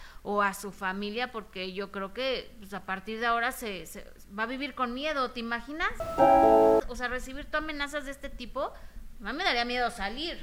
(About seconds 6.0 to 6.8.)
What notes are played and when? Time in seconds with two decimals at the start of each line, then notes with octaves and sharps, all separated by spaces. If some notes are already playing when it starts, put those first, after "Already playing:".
Already playing: E5
6.18 C#4 E4 G5 A#5
6.43 A3